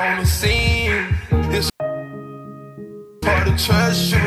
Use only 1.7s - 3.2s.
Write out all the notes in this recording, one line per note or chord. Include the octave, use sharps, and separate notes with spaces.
C#3 D#5
G#3
G#3
G#3